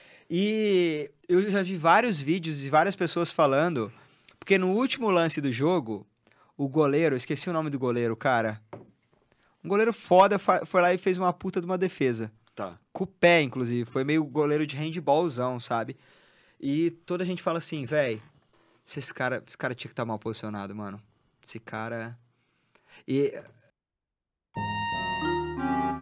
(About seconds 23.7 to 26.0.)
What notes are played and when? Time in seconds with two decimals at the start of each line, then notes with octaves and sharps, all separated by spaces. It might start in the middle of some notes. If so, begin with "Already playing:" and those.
24.56 E1 G#2 G#3 A#5
24.92 D#1 F#3
25.21 D#2 D#4 F4
25.57 F#2 C4 C#4 G4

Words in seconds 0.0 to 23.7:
E eu já vi vários vídeos e várias pessoas falando, porque no último lance do jogo, o goleiro, esqueci o nome do goleiro, cara. Um goleiro foda foi lá e fez uma puta de uma defesa. Tá. Com o pé, inclusive. Foi meio goleiro de handballzão, sabe? E toda a gente fala assim, véi, se esse cara, esse cara tinha que estar mal posicionado, mano. Esse cara. E.